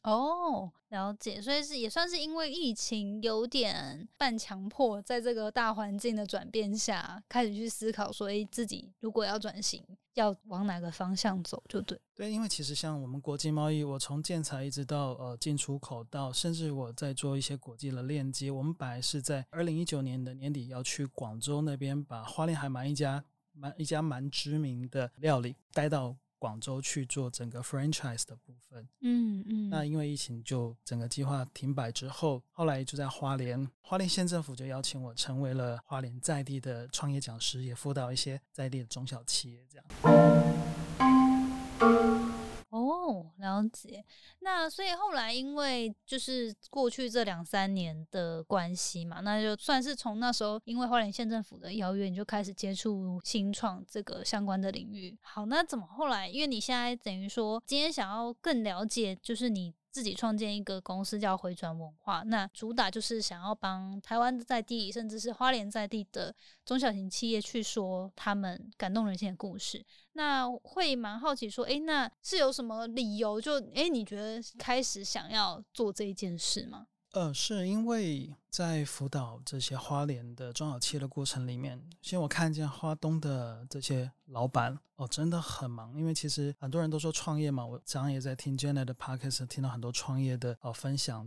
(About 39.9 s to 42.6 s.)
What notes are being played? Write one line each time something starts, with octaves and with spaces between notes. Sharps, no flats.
D#3 E3 A#3 D4 D5 F5
C4 G5 C6
A#3 A4 A#4 G5 C#6 D6